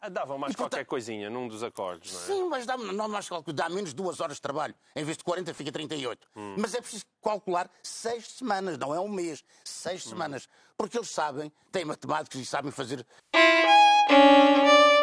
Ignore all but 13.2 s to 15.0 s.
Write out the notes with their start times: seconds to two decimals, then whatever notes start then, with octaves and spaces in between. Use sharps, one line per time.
13.34 E4 F4
13.66 G#5
14.09 C#4 D4
14.65 D5